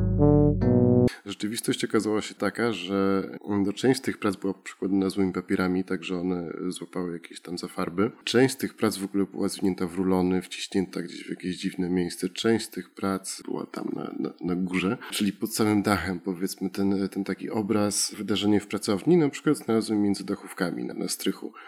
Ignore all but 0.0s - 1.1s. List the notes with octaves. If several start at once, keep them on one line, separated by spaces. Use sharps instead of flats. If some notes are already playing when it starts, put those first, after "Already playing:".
Already playing: G#1 G#2 F#3
D3
G#2 B2 F#3 A#3 D#4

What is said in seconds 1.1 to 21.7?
rzeczywistość okazała się taka, że no, część z tych prac była przykładana złymi papierami, także one złapały jakieś tam zafarby. Część z tych prac w ogóle była zwinięta w rulony, wciśnięta gdzieś w jakieś dziwne miejsce. Część z tych prac była tam na, na, na górze, czyli pod samym dachem, powiedzmy, ten, ten taki obraz, wydarzenie w pracowni, na przykład znalazłem między dachówkami na, na strychu,